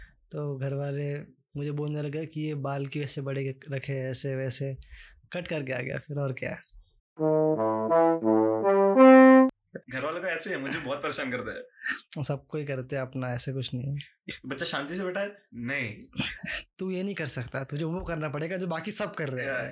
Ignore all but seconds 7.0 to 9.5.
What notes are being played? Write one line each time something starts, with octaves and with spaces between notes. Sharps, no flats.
D#3
A2
E3
A2
G3
C4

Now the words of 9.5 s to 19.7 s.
घर वालों का ऐसे है मुझे बहुत परेशान करता है। सबको ही करते हैं अपना ऐसे कुछ नहीं है। बच्चा शांति से बैठा है? नहीं। तू ये नहीं कर सकता तुझे वो करना पड़ेगा जो बाकी सब कर रहे हैं।